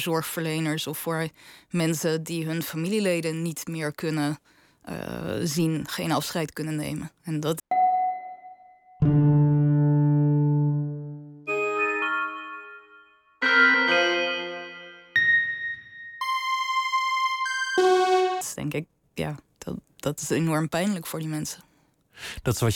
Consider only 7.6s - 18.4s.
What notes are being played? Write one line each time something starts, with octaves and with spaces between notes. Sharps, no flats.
F#5
D3 D4
D#4 G#4 D#7
E6 A6 A#6
C#6 F6 G7
C4 A#4 B4 F6 B6
F3 C5 D#7 F#7 G7
A#6
C6
G6
F#4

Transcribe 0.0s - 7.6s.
zorgverleners of voor mensen die hun familieleden niet meer kunnen zien, geen afscheid kunnen nemen. En dat